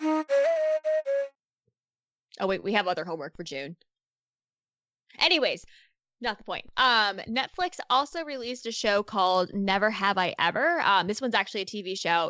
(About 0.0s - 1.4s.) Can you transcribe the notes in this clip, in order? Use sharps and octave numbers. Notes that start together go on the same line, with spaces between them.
D#4
C#5
E5
D#5
D#5
C#5